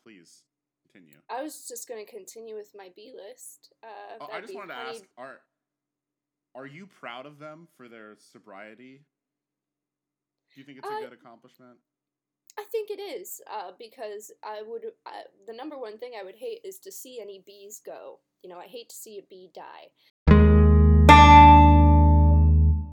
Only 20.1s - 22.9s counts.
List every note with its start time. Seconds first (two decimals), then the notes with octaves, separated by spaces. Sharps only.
20.27 D#2 G#3
21.09 D4